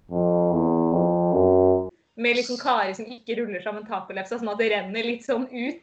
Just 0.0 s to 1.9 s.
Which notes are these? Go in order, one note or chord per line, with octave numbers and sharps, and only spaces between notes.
F2
E2
F2
F#2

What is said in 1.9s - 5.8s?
Med liksom Kari som ikke ruller sammen tacolefsa, sånn at det renner litt sånn ut